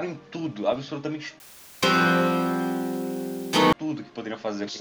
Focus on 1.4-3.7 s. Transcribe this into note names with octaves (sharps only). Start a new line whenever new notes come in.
F3 G3 C4 F#4 C5
D#3 E3 F#3 A3 B3 D#4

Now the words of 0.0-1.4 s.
em tudo, absolutamente